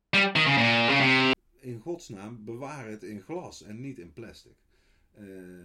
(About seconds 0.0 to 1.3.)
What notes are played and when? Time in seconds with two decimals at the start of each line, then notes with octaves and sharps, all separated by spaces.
0.14 G3
0.36 D#3
0.47 C#3
0.58 A#2
0.89 C#3
1.01 C3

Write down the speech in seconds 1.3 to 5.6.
in godsnaam, bewaar het in glas en niet in plastic. Eh,